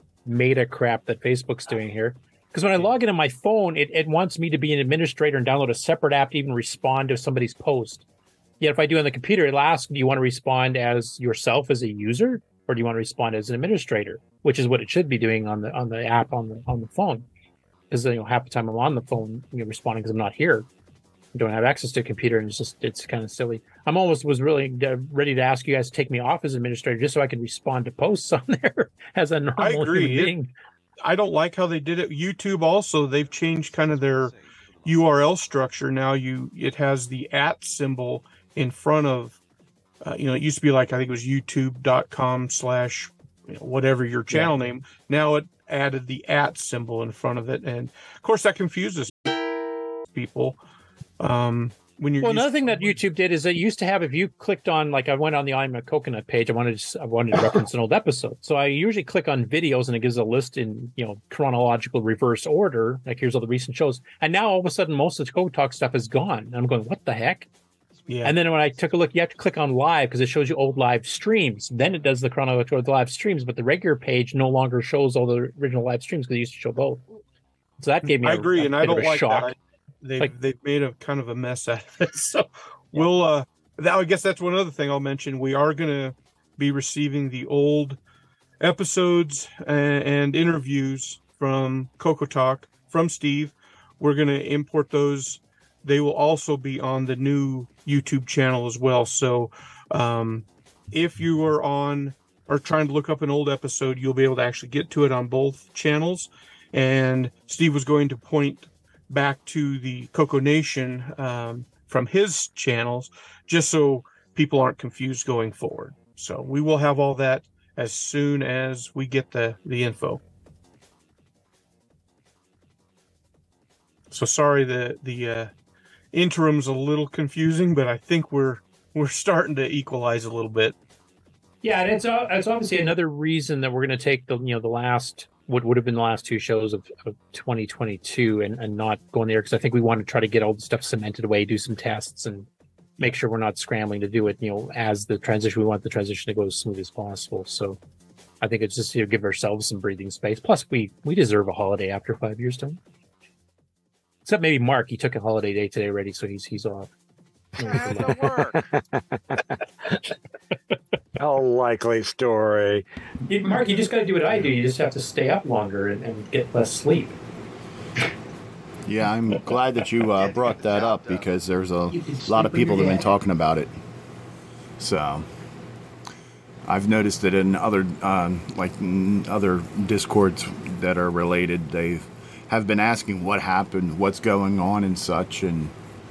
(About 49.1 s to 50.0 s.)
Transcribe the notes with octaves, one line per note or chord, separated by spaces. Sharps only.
E4 A#4 G5